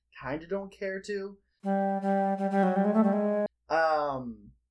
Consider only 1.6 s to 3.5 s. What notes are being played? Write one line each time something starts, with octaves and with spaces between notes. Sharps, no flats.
G3
G3
G3
G3
F#3
G3
G#3
A3
G3
G#3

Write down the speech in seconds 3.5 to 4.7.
um,